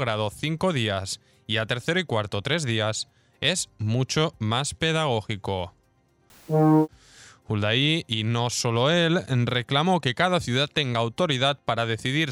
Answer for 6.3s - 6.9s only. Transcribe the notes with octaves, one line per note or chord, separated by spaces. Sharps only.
D#3